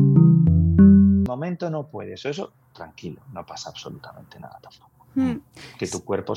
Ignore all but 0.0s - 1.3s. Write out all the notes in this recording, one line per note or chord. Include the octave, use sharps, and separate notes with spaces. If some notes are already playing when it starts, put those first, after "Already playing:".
Already playing: C#3 G3
E3
F2
G3